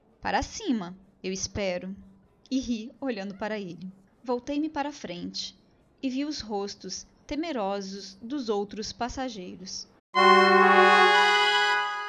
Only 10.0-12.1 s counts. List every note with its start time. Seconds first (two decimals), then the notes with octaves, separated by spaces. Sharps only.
10.16 G3 F#4 C6
10.62 G#4
11.13 B5 F#6